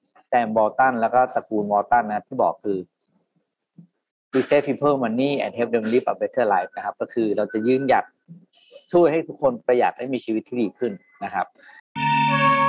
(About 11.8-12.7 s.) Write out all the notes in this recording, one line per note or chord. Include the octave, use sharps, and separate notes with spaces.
D3 A3 C4 A#5
C#5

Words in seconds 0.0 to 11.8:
Sam Walton แล้วก็ตระกูล Walton นะที่บอกคือ we save people money and help them live a better life นะครับ ก็คือเราจะยืนหยัด ช่วยให้ทุกคนประหยัดให้มีชีวิตที่ดีขึ้นนะครับ